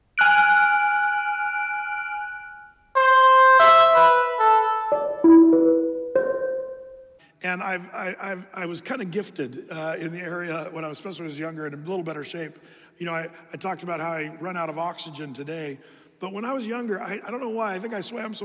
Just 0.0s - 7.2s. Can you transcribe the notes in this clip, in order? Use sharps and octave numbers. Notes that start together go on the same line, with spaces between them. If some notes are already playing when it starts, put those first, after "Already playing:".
G#5 F6 F#6 D7
C5
E5
B4
A4
D5
E4
B4
C5